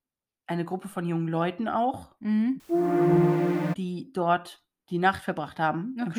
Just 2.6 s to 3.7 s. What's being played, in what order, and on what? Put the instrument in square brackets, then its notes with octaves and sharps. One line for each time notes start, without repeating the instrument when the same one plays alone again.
[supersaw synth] D#3 F3 D4 [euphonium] F4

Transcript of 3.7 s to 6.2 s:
die dort die Nacht verbracht haben im Okay.